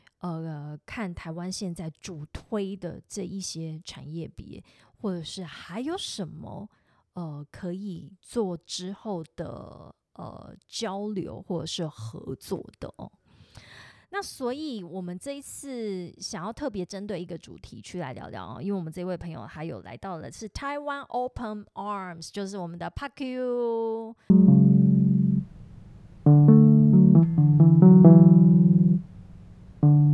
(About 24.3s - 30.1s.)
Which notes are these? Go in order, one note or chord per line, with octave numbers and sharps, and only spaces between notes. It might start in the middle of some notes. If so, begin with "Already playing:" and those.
Already playing: F#3 G#3
C#3
D3
A3
F#3
E3
D3
E3
F#3
E3
D3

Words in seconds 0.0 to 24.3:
呃看台湾现在主推的这一些产业别，或者是还有什么。呃，可以做之后的呃交流或者是合作的哦。那所以，我们这一次想要特别针对一个主题去来聊聊啊，因为我们这位朋友还有来到了是台湾 Open Arms，就是我们的 PARKU。